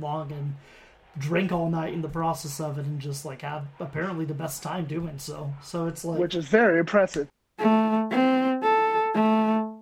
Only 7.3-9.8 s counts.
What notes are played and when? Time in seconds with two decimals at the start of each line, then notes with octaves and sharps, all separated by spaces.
7.59 A3
8.11 C4
8.63 A4
9.15 A3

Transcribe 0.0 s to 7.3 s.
long, and drink all night in the process of it and just like have apparently the best time doing so. So it's like which is very impressive,